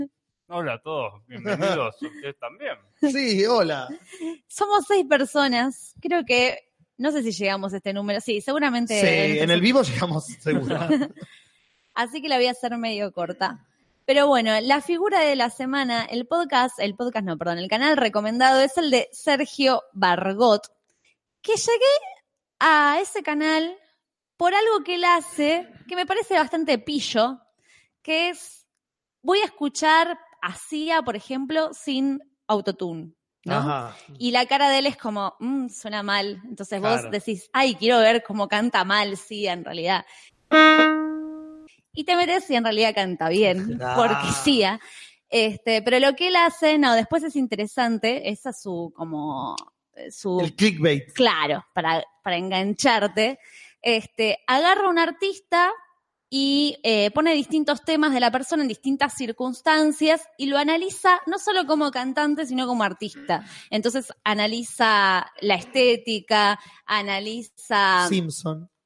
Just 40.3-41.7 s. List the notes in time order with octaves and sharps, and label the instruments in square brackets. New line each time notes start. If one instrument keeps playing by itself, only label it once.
[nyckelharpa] D#4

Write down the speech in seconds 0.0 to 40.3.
Hola a todos, bienvenidos. Ustedes también. Sí, hola. somos seis personas. Creo que, no sé si llegamos a este número, sí, seguramente. Sí, en el vivo llegamos seguro. Así que la voy a hacer medio corta. Pero bueno, la figura de la semana, el podcast, el podcast no, perdón, el canal recomendado es el de Sergio Bargot, que llegué a ese canal por algo que él hace, que me parece bastante pillo, que es, voy a escuchar a Sia, por ejemplo, sin autotune. ¿no? Ajá. Y la cara de él es como, "Mm, suena mal. Entonces vos decís, ay, quiero ver cómo canta mal Sia en realidad.